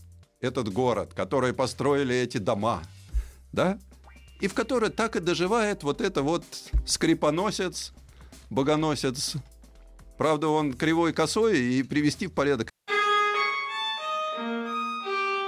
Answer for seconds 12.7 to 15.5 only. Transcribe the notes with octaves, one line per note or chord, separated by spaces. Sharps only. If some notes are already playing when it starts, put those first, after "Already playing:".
G#4
C#6
A5
D#5
A#3
D#6
G4